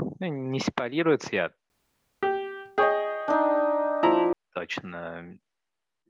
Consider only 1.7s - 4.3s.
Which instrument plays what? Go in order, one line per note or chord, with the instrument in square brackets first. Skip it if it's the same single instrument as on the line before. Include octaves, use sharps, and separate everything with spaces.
[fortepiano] G4
[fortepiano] G#4 C#5 [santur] D#5 G5
[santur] D4 D#4
[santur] F3 [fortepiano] E4 A#5